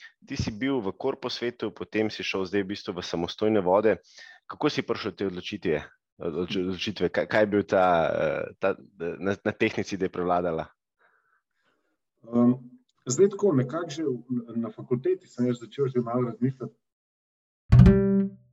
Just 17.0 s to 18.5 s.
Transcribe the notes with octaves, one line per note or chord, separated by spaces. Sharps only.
C3
F#3
G3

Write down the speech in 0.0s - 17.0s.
Ti si bil v korpu svetu, potem si šel zdaj v bistvu v samostojne vode. Kako si prišel te odločitve? Odločitve? Kaj, kaj je bil ta, ta na, na tehnici, da je prevladala? Um, zdaj, tako nekako že na fakulteti sem začel že malo razmišljati,